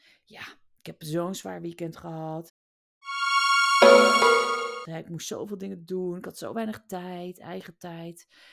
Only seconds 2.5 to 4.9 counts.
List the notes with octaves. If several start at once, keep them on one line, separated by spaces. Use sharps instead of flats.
C#6 F6
A3 B3 B4 C#5
A#4 B4